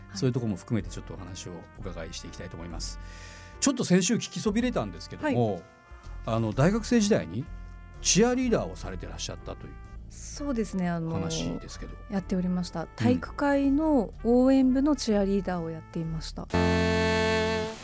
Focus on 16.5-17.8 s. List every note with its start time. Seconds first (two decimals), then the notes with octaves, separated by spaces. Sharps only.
16.54 F2 A3